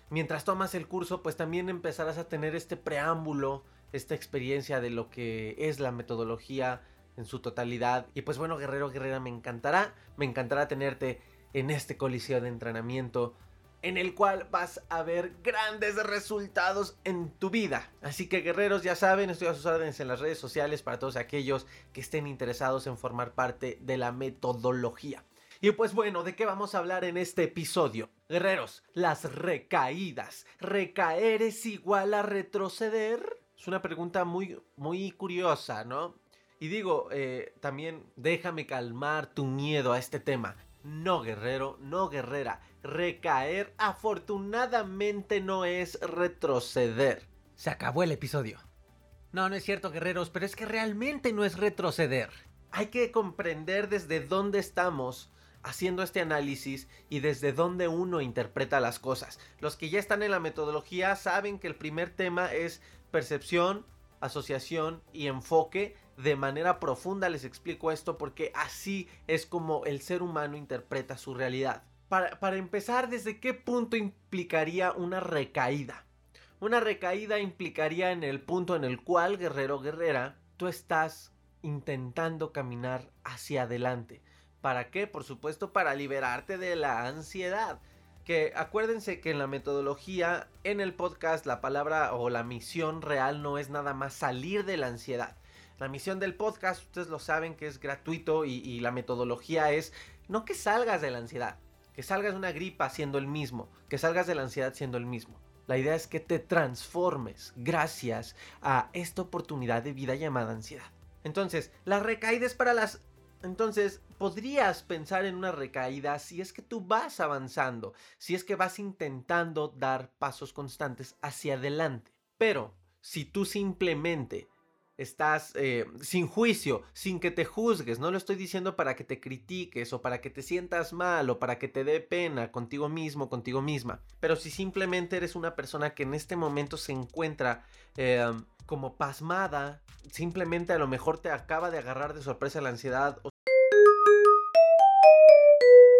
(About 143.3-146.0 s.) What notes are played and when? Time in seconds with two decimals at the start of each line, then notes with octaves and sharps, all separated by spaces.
143.47 C5
143.72 G#4
143.86 D#6
144.06 G#4
144.25 D#6
144.55 E5
144.79 G5
145.03 D#5
145.29 D5
145.61 B4